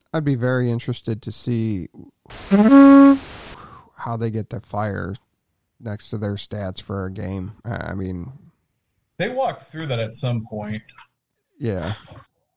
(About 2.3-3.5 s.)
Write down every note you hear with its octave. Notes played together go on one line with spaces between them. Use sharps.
G3
G#3
A3
C#4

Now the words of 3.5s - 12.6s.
how they get the fire next to their stats for a game. I mean, they walk through that at some point. Yeah.